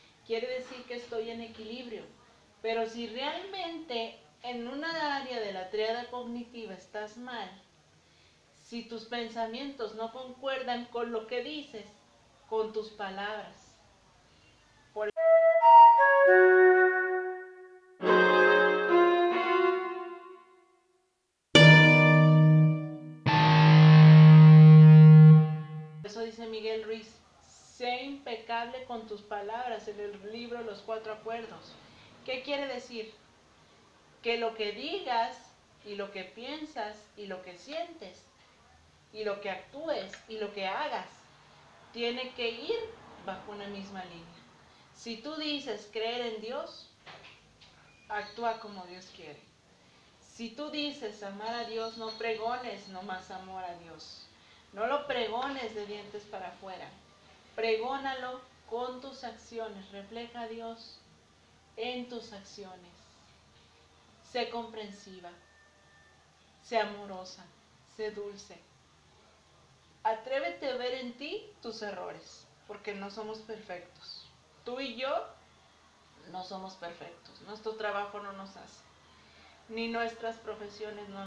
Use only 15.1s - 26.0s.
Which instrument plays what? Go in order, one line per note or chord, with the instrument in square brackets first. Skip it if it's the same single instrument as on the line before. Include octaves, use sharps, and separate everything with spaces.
[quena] E5
A#5
C#5
F#4
[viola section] F#3 D#4 G#4 C5
F4
F4 F#4
[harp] D#3 B3 [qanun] D5
[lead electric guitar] D#3 A5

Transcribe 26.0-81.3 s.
eso dice Miguel Ruiz, sé impecable con tus palabras en el libro Los Cuatro Acuerdos. ¿Qué quiere decir? Que lo que digas y lo que piensas y lo que sientes y lo que actúes y lo que hagas tiene que ir bajo una misma línea. Si tú dices creer en Dios, actúa como Dios quiere. Si tú dices amar a Dios, no pregones no más amor a Dios. No lo pregones de dientes para afuera. Pregónalo con tus acciones. Refleja a Dios en tus acciones. Sé comprensiva. Sé amorosa. Sé dulce. Atrévete a ver en ti tus errores, porque no somos perfectos tú y yo no somos perfectos. Nuestro trabajo no nos hace. Ni nuestras profesiones no